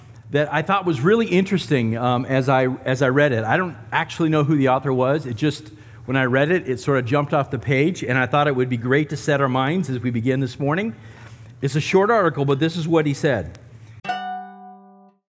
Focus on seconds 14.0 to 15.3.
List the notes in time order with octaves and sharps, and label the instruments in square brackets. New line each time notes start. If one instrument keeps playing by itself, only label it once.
[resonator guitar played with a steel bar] G3 F#5